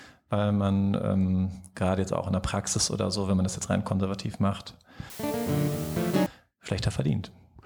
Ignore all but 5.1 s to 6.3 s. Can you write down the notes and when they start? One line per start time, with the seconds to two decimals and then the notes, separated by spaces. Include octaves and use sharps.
5.19 A3 D4
5.34 A#3
5.46 F#2 A#2 D3
5.72 D#2
5.96 A2 E3 F3 A3
6.13 C3 F#3 G#3 D4 D#4 G#4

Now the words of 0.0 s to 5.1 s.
weil man ähm, gerade jetzt auch in der Praxis oder so, wenn man das jetzt rein konservativ macht,